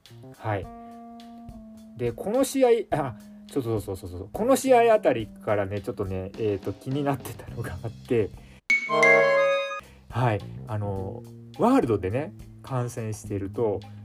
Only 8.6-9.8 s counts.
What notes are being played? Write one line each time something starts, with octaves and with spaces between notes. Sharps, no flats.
C#7
D#3 A3 C6
C#5 C7
C6
D#6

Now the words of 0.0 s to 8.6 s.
はい。でこの試合あそうそうそうそうそう。この試合あたりからねちょっとねえっ、ー、と気になってたのがあって